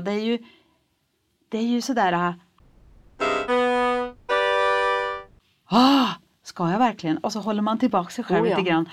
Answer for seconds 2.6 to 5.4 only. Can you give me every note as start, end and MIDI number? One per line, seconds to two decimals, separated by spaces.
3.21 3.42 43
3.21 3.42 48
3.21 3.42 56
3.21 3.42 63
3.21 3.42 76
3.21 3.42 77
3.49 4.06 59
4.30 5.21 67
4.30 5.21 71
4.30 5.21 74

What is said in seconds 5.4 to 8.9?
ah, ska jag verkligen? Och så håller man tillbaka sig själv Oh, ja. lite grann.